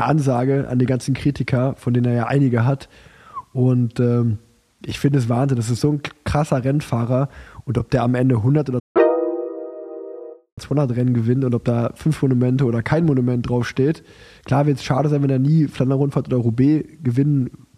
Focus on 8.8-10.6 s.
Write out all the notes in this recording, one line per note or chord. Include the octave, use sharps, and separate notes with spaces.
E4 F4 G4 A#4 B4 D#5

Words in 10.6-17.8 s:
200 Rennen gewinnt und ob da fünf Monumente oder kein Monument draufsteht. Klar wird es schade sein, wenn er nie Flandern-Rundfahrt oder Roubaix gewinnen